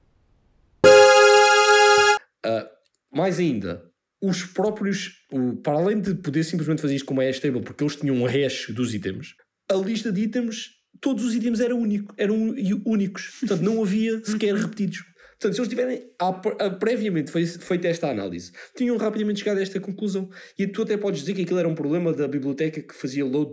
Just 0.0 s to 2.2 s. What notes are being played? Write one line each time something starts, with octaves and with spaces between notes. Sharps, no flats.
G#4 C5 G#5 F6